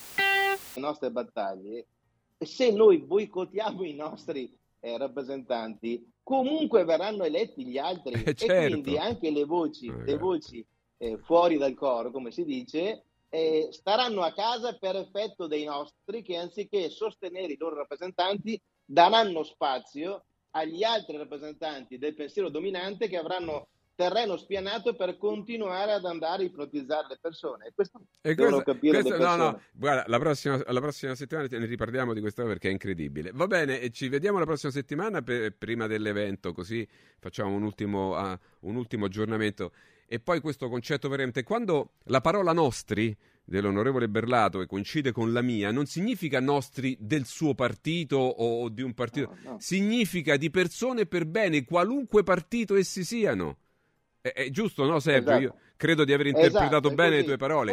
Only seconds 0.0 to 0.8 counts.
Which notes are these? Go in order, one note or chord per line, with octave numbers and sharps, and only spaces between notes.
G4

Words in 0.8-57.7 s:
le nostre battaglie, se noi boicottiamo i nostri eh, rappresentanti, comunque verranno eletti gli altri Eh, e certo. quindi anche le voci, Eh, le voci eh, fuori dal coro, come si dice, eh, staranno a casa per effetto dei nostri che anziché sostenere i loro rappresentanti daranno spazio agli altri rappresentanti del pensiero dominante che avranno terreno spianato per continuare ad andare a ipnotizzare le persone. E questo E questo- capire questo- le no, persone. no, guarda, la prossima, la prossima settimana ne riparliamo di questa cosa perché è incredibile. Va bene, e ci vediamo la prossima settimana per- prima dell'evento, così facciamo un ultimo, ah, un ultimo aggiornamento. E poi questo concetto veramente, quando la parola nostri dell'onorevole Berlato e coincide con la mia, non significa nostri del suo partito o di un partito, No, no. significa di persone per bene, qualunque partito essi siano. È, è giusto, no Sergio? Esatto. Io credo di aver interpretato Esatto, è bene le tue parole.